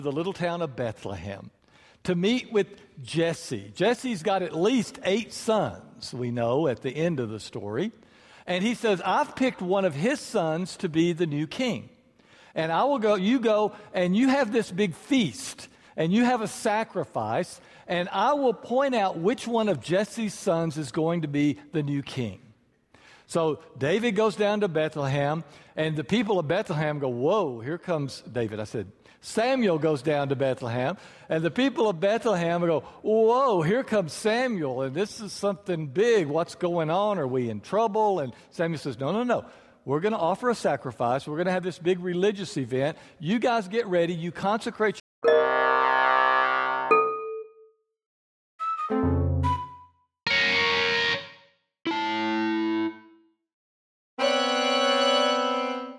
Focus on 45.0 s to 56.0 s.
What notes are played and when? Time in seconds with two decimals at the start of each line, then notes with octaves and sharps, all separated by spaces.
45.24 C2 C3 A#4 D#5
46.91 A4
48.60 E6
48.77 D#6
48.90 A3 C4 A4
49.03 F2 C#3
49.44 B5
50.27 A#4 C#5
51.87 E4 A5
54.19 B3 C4 C#5 D5 F#6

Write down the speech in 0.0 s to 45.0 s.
the little town of Bethlehem to meet with Jesse. Jesse's got at least eight sons, we know at the end of the story. And he says, I've picked one of his sons to be the new king. And I will go, you go, and you have this big feast, and you have a sacrifice, and I will point out which one of Jesse's sons is going to be the new king. So David goes down to Bethlehem, and the people of Bethlehem go, Whoa, here comes David. I said, Samuel goes down to Bethlehem, and the people of Bethlehem go, Whoa, here comes Samuel, and this is something big. What's going on? Are we in trouble? And Samuel says, No, no, no. We're going to offer a sacrifice. We're going to have this big religious event. You guys get ready. You consecrate